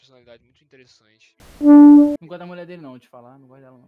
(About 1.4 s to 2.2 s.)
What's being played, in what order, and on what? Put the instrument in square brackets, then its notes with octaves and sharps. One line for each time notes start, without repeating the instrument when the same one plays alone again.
[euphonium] D4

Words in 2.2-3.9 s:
Não gosto da mulher dele, não, te falar, não gosto dela, não.